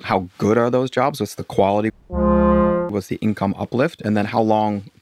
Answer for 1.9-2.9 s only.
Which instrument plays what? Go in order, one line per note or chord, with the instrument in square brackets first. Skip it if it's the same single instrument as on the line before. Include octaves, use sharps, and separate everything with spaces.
[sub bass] C#2 [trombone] F3 [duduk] G#3